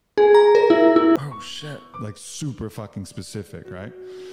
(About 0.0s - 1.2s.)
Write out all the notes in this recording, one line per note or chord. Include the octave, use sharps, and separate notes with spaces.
G#4
A#5
A#4
E4
E4